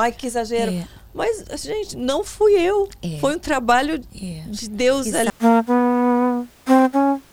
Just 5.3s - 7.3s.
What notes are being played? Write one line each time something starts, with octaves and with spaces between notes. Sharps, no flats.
A#3
B3
C4
C#4